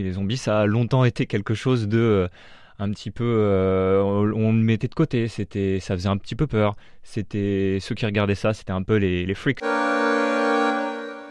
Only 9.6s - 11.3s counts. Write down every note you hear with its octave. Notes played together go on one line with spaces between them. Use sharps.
A#3 D4 A#4 B4 C#5 G5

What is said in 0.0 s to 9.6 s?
Les zombies, ça a longtemps été quelque chose de euh, un petit peu, on, le mettait de côté. C'était, ça faisait un petit peu peur. C'était ceux qui regardaient ça, c'était un peu les, les freaks.